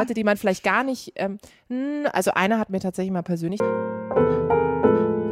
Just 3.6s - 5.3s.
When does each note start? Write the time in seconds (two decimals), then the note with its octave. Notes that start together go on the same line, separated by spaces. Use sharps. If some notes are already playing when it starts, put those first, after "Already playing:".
Already playing: A2 F#3 A#4 C5
4.11 C5
4.16 E2 C3 D#3 A4 B4
4.50 G#4 A#4
4.83 A2 F3 G#3 A4 B4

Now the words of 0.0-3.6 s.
Leute, die man vielleicht gar nicht, ähm, hm, also einer hat mir tatsächlich mal persönlich